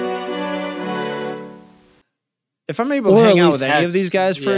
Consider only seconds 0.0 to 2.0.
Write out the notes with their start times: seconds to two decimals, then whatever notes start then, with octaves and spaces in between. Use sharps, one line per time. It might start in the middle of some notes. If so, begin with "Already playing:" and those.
Already playing: F#3 B3 F#4 D5
0.30 F#3 D4 B4 D5
0.77 D3 F#3 A3 F#4 B4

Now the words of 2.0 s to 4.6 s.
if I'm able Or to hang out with any of these guys for yeah.